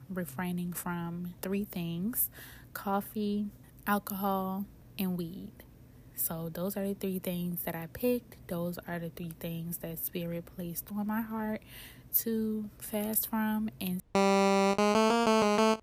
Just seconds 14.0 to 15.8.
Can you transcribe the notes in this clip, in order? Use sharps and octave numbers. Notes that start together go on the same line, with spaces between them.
G3
G#3
A3
A#3
A3
G#3
A3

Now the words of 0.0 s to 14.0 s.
refraining from three things: coffee, alcohol, and weed. So, those are the three things that I picked. Those are the three things that Spirit placed on my heart to fast from. And